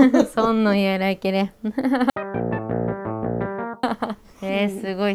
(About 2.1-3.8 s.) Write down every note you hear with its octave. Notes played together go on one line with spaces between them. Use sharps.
G3 D#5
A#1 G5
A2 A5
A#1
G3
A2
A#1
G3
A#3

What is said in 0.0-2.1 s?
そんのいやいらいけれ。